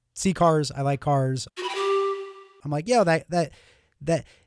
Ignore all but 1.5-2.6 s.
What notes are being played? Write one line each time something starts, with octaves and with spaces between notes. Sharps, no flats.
F#4
B5
G5
G4